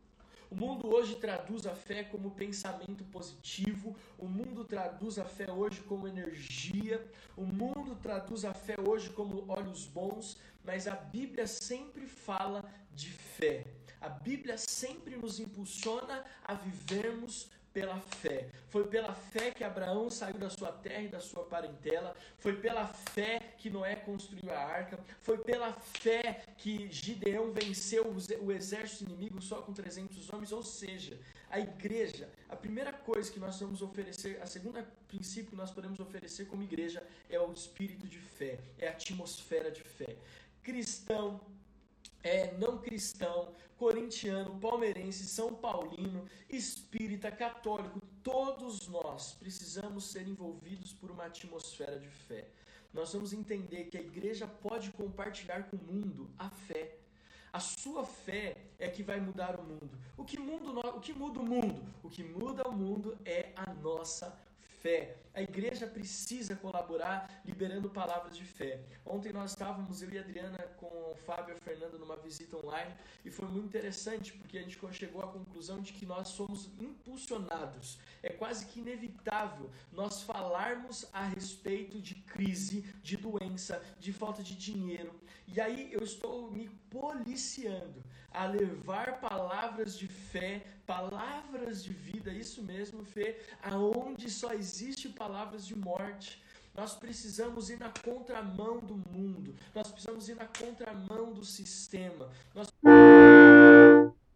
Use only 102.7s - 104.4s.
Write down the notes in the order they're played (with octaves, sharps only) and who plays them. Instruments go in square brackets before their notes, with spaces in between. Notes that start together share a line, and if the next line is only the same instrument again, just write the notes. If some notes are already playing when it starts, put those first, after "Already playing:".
[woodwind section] A#2 D4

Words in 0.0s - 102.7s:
O mundo hoje traduz a fé como pensamento positivo, o mundo traduz a fé hoje como energia, o mundo traduz a fé hoje como olhos bons, mas a Bíblia sempre fala de fé. A Bíblia sempre nos impulsiona a vivermos pela fé. Foi pela fé que Abraão saiu da sua terra e da sua parentela. Foi pela fé que Noé construiu a arca. Foi pela fé que Gideão venceu o exército inimigo só com 300 homens. Ou seja, a igreja, a primeira coisa que nós vamos oferecer, a segunda princípio que nós podemos oferecer como igreja é o espírito de fé, é a atmosfera de fé. Cristão é, não cristão, corintiano, palmeirense, são paulino, espírita, católico, todos nós precisamos ser envolvidos por uma atmosfera de fé. Nós vamos entender que a igreja pode compartilhar com o mundo a fé. A sua fé é que vai mudar o mundo. O que, mundo, o que muda o mundo? O que muda o mundo é a nossa fé. A igreja precisa colaborar liberando palavras de fé. Ontem nós estávamos, eu e a Adriana, com o Fábio e a Fernanda, numa visita online e foi muito interessante porque a gente chegou à conclusão de que nós somos impulsionados. É quase que inevitável nós falarmos a respeito de crise, de doença, de falta de dinheiro. E aí eu estou me policiando a levar palavras de fé, palavras de vida, isso mesmo, fé, aonde só existe existe palavras de morte. Nós precisamos ir na contramão do mundo, nós precisamos ir na contramão do sistema, nós